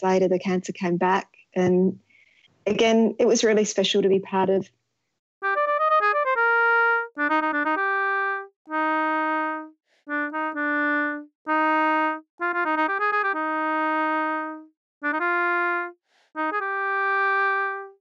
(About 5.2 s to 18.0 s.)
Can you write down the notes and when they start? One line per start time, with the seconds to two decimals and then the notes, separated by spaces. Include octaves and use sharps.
5.44 G4
5.56 D5
5.67 D5
5.79 D#5
5.90 D#5
6.02 G#4
6.14 D5
6.25 C5
6.37 A#4
7.19 D4
7.30 D#4
7.42 D#4
7.53 D4
7.65 D#4
7.77 G4
8.70 D#4
10.10 D4
10.33 D#4
10.56 D4
11.49 D#4
12.41 F4
12.54 F4
12.65 D#4
12.77 D#4
12.89 G4
13.00 G#4
13.12 G#4
13.24 G4
13.35 D#4
15.04 D4
15.13 D#4
15.21 F4
16.37 D#4
16.52 G#4
16.61 G4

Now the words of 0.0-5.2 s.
later, the cancer came back. And again, it was really special to be part of